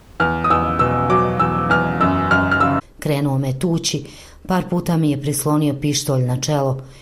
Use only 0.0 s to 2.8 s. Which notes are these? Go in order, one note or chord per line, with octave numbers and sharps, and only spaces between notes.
E2 F6
D#6
E2 E6
B2 E6
F#3 D6
E2 E6
E2 F6
F#2 E6
F#2 F6
F6
C#3 E6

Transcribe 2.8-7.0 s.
Krenuo me tući, par puta mi je prislonio pištolj na čelo,